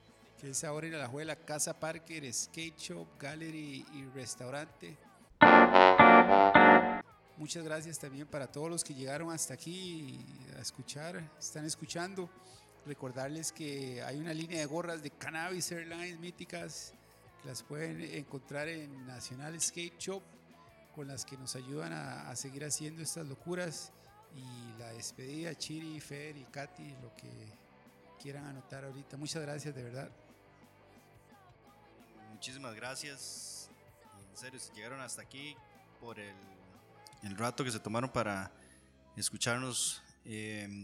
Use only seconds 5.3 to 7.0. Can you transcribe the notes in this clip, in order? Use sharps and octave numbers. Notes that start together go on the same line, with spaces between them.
F2 F#3 A#3 D4
F#2
F2 F#3 A#3 D4
G2
G#2 F#3 A#3 D4